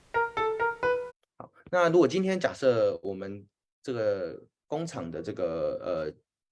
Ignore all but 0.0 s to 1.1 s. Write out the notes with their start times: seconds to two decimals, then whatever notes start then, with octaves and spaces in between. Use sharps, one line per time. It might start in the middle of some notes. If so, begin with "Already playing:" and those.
0.14 A#4
0.37 A4
0.60 A#4
0.83 B4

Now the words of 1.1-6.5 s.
好，那如果今天假设我们这个工厂的这个呃